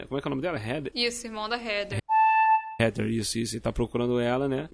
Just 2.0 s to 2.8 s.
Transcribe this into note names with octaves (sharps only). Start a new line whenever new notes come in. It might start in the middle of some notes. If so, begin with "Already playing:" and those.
A5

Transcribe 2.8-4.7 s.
Heather, isso, isso. E tá procurando ela, né?